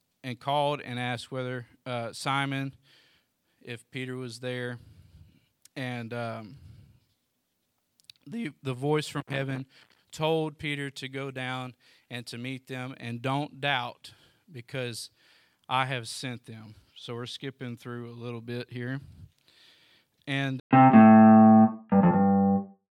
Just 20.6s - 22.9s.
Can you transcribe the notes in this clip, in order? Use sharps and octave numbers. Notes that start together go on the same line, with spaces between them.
C3
A2
G2
F2
G2